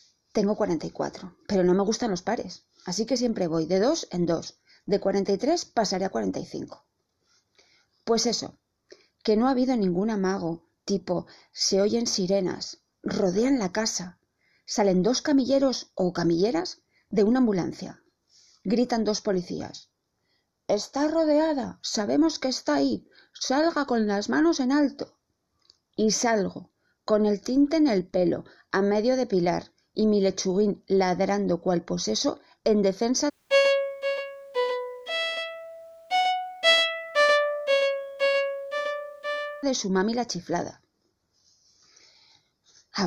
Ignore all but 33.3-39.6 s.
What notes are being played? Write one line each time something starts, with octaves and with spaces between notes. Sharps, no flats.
C#5
C#5
B4
E5
F#5
E5
D5
C#5
C#5
D5
D5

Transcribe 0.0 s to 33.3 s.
tengo 44, pero no me gustan los pares, así que siempre voy de dos en dos. De 43 pasaré a 45. Pues eso, que no ha habido ningún amago, tipo se oyen sirenas, rodean la casa, salen dos camilleros o camilleras de una ambulancia. Gritan dos policías. Está rodeada, sabemos que está ahí, salga con las manos en alto. Y salgo, con el tinte en el pelo, a medio de pilar, y mi lechuguín ladrando cual poseso en defensa